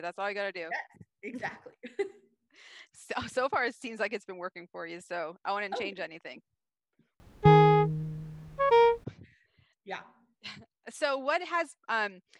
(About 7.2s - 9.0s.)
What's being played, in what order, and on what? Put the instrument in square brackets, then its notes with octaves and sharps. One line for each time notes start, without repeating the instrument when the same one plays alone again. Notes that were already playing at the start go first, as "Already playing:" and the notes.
[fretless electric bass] D#3 [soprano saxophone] G#4
[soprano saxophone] C#5
A#4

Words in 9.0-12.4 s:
Yeah. So what has um